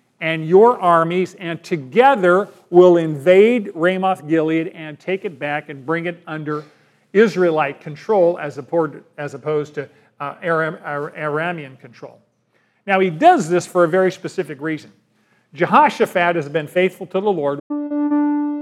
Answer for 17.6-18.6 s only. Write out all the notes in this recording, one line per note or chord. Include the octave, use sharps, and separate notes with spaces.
D4
D4
D4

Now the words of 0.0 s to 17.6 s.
and your armies, and together we'll invade Ramoth Gilead and take it back and bring it under Israelite control as opposed to uh, Aram, Aramean control. Now, he does this for a very specific reason. Jehoshaphat has been faithful to the Lord.